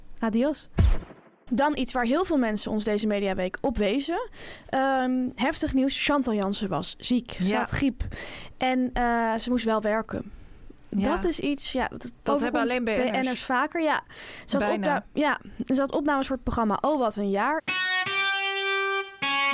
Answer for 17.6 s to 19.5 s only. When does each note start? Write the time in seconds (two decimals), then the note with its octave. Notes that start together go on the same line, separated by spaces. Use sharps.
17.69 F#4
18.07 G4
19.23 C#4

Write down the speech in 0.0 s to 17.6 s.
Adios. Dan iets waar heel veel mensen ons deze mediaweek op wezen. Ehm, heftig nieuws. Chantal Jansen was ziek. Ze Ja. had griep. En eh, ze moest wel werken. Ja. Dat is iets, ja, dat, Dat hebben alleen BN'ers. vaker. Ja. Ze had, Bijna. ja, ze had opnames voor het programma Oh Wat Een Jaar.